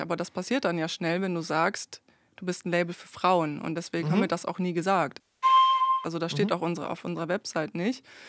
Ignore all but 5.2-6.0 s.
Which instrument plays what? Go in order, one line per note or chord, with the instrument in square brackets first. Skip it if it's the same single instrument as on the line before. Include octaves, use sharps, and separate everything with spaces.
[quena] C6